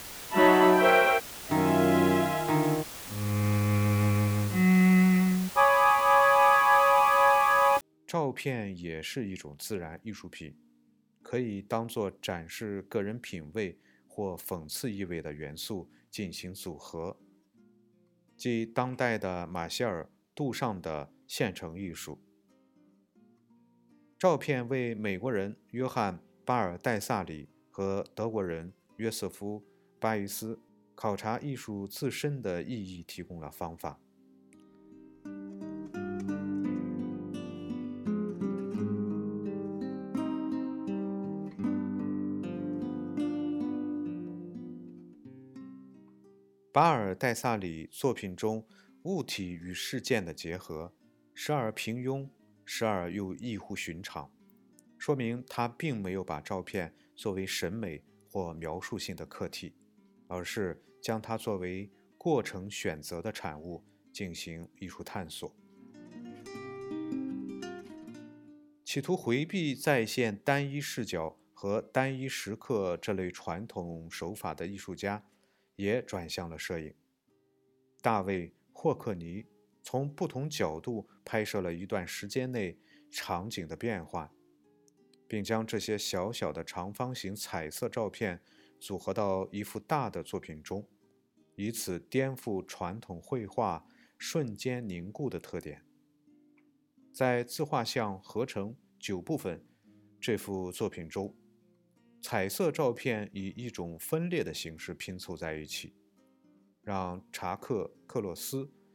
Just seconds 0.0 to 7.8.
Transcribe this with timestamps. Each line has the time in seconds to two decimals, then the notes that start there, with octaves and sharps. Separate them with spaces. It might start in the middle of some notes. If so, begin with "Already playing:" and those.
0.34 F#3 D#4 E5 A5 B5
0.77 A#4 C5 C#5 E5 G5
1.51 F#2 D#3 F4 E5 G#5
2.48 D3 D#3
3.12 G#2
4.54 F#3
5.57 C#5 G#5 B5 D6 D#6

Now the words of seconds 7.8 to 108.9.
照片也是一种自然艺术品，可以当做展示个人品味或讽刺意味的元素进行组合，即当代的马歇尔·杜尚的现成艺术。照片为美国人约翰·巴尔代萨里和德国人约瑟夫·巴伊斯考察艺术自身的意义提供了方法。巴尔代萨里作品中物体与事件的结合，时而平庸，时而又异乎寻常，说明他并没有把照片作为审美或描述性的客体，而是将它作为过程选择的产物进行艺术探索。企图回避再现单一视角和单一时刻这类传统手法的艺术家。也转向了摄影。大卫·霍克尼从不同角度拍摄了一段时间内场景的变化，并将这些小小的长方形彩色照片组合到一幅大的作品中，以此颠覆传统绘画瞬间凝固的特点。在自画像合成九部分这幅作品中。彩色照片以一种分裂的形式拼凑在一起，让查克·克洛斯